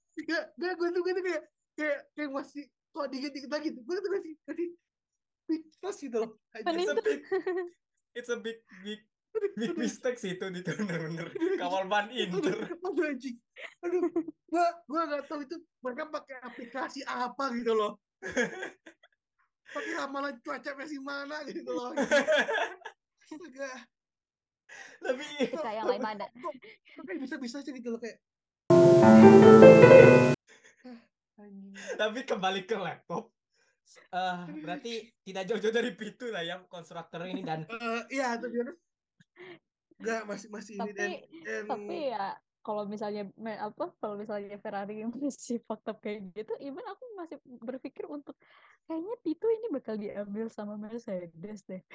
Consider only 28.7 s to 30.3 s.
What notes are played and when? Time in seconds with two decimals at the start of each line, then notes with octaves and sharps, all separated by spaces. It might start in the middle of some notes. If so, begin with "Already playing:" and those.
Already playing: C3 F3
28.82 F3
29.02 A2
29.22 A2 G4
29.42 A2 A4
29.62 E3 C5
29.82 B2 B4
29.91 C5
29.99 B2 B4